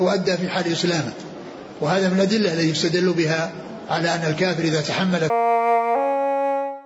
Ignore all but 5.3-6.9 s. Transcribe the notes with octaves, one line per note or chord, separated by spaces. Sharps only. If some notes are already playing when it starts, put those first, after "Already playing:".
Already playing: A#3
C#4